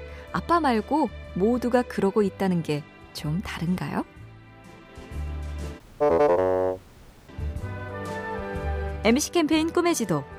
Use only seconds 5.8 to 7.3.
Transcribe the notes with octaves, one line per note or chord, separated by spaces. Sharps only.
D3
E2
D3
F2
F#2